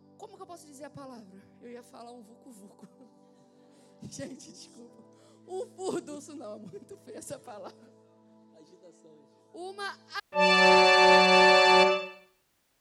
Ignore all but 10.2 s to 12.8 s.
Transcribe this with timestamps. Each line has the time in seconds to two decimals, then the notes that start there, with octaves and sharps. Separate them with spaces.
10.34 F#3 D5 A5